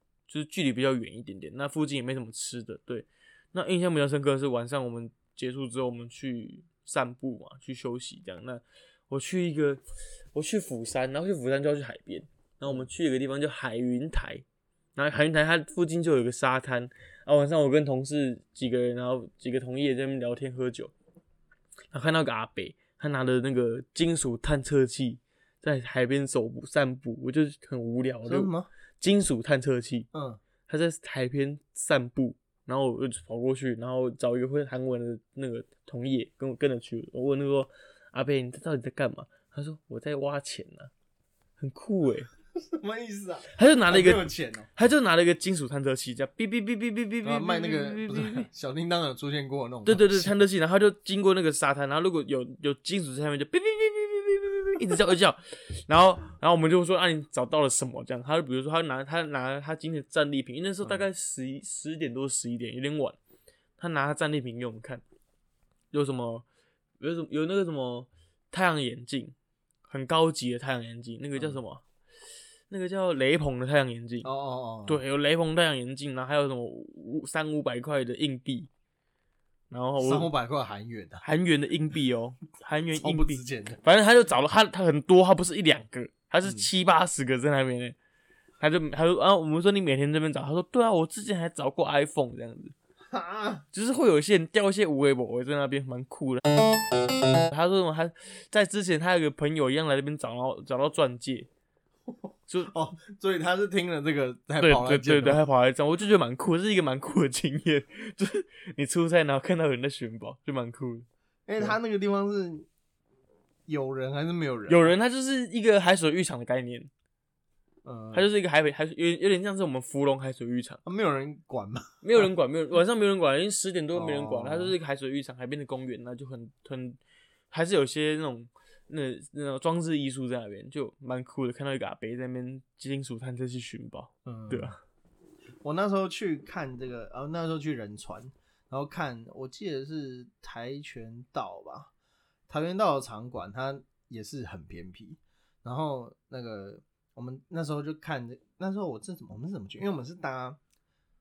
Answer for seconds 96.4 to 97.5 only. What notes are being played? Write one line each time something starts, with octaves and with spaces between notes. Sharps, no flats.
D3
A3
A5
B2
C4
C3
E3